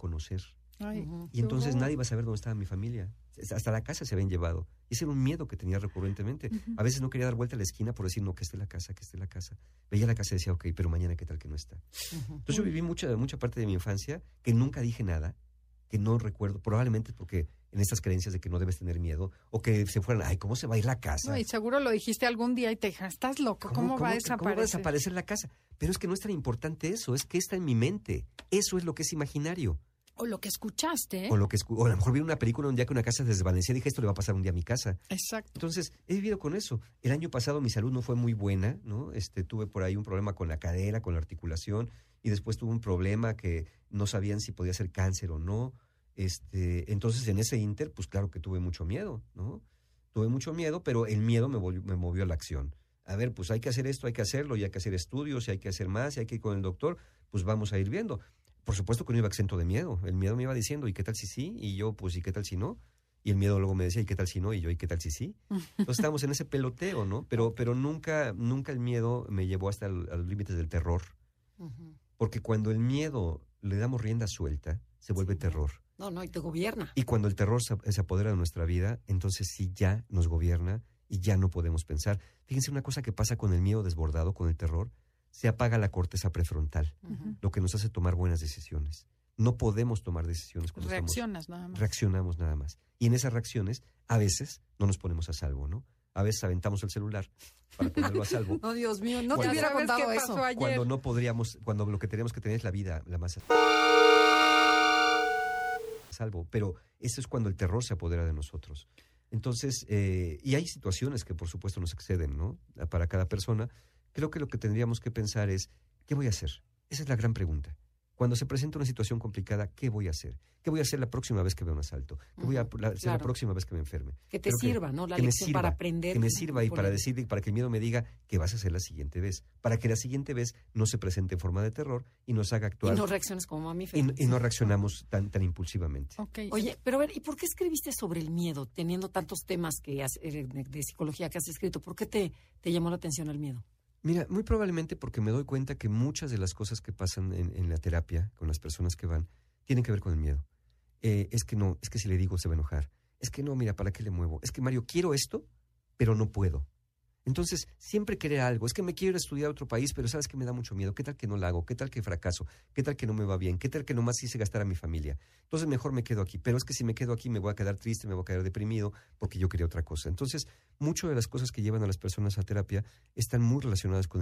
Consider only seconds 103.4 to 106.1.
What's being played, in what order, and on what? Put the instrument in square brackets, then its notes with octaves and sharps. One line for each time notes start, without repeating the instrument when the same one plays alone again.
[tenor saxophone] D#4 [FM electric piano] A4 A#4 [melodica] F#5 [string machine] D6 F6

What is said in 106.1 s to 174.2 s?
salvo. Pero eso es cuando el terror se apodera de nosotros. Entonces, eh, y hay situaciones que por supuesto nos exceden, ¿no? Para cada persona. Creo que lo que tendríamos que pensar es, ¿qué voy a hacer? Esa es la gran pregunta. Cuando se presenta una situación complicada, ¿qué voy a hacer? ¿Qué voy a hacer la próxima vez que vea un asalto? ¿Qué voy a hacer la próxima vez que me enferme? Que te Creo sirva, ¿no? La que lección para aprender. Que me sirva y para decir, para que el miedo me diga qué vas a hacer la siguiente vez. Para que la siguiente vez no se presente en forma de terror y nos haga Y actuar no reacciones como mamífero. y, no- y no reaccionamos tan, tan impulsivamente. Ok. Oye, pero a ver, ¿y por qué escribiste sobre el miedo, teniendo tantos temas que has- eh, de, de psicología que has escrito? ¿Por qué te, te llamó la atención el miedo? Mira, muy probablemente porque me doy cuenta que muchas de las cosas que pasan en, en la terapia con las personas que van tienen que ver con el miedo. Eh, es que no, es que si le digo se va a enojar. Es que no, mira, ¿para qué le muevo? Es que Mario, quiero esto, pero no puedo. Entonces, siempre querer algo. Es que me quiero estudiar a otro país, pero sabes que me da mucho miedo. ¿Qué tal que no lo hago? ¿Qué tal que fracaso? ¿Qué tal que no me va bien? ¿Qué tal que nomás hice gastar a mi familia? Entonces, mejor me quedo aquí. Pero es que si me quedo aquí me voy a quedar triste, me voy a quedar deprimido porque yo quería otra cosa. Entonces, muchas de las cosas que llevan a las personas a terapia están muy relacionadas con